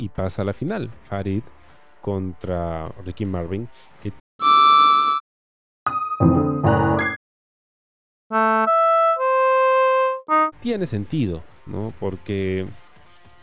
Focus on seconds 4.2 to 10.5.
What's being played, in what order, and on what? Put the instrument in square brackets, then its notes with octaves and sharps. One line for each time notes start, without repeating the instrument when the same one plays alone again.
[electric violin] D6 E6
[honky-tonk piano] D#6
F1 F2 E3 C4
D3 C4
F#1 A2 D5 G#5 A#5 F#6
D6 G#6 C7
[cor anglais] A3
E5
C5
D#4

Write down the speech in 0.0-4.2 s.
y pasa a la final. Farid contra Ricky Marvin, que